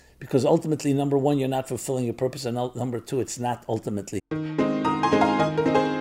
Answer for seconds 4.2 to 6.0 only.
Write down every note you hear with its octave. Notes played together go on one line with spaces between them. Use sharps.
D#3
G#3 C4 D#4
D#3 A#5 D#6
G#5 C6
G#3 C4 D#4
F5 A#5
D#3 D#5 G#5
A#4
C4 D#4
G#4 C5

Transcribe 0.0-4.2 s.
because ultimately, number one, you're not fulfilling your purpose, and number two, it's not ultimately